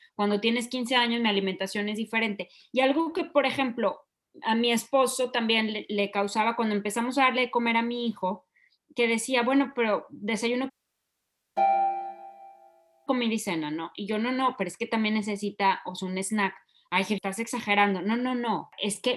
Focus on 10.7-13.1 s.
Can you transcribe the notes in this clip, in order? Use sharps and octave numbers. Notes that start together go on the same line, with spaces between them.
F4 E5 G5 G#5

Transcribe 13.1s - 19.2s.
comida y cena, ¿no? Y yo, no, no, pero es que también necesita, o sea, un snack. Ay, estás exagerando. No, no, no. Es que